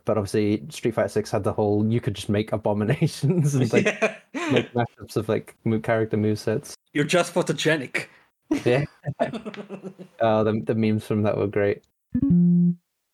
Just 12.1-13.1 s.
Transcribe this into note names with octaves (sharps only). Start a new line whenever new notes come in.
B3
C#4
F3